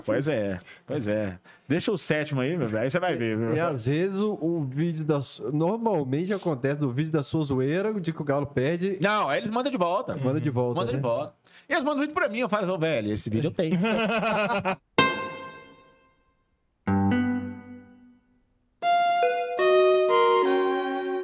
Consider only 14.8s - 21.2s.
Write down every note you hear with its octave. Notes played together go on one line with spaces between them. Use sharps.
C5
G2
B3
F5
B4
F#4 D#5
A#4 C6
C#4 G5